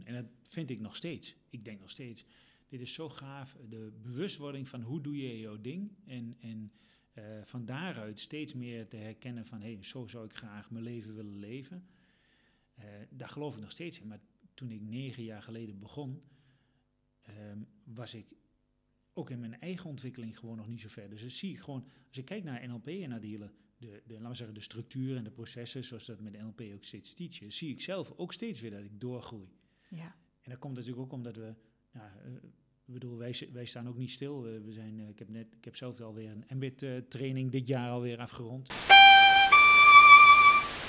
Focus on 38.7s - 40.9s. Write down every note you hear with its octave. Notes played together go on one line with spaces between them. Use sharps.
G5
D6